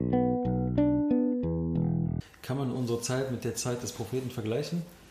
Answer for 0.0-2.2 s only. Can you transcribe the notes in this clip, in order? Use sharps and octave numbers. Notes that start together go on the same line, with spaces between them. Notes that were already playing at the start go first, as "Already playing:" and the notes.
Already playing: B1
B3
B1
D4
B3
E2
E1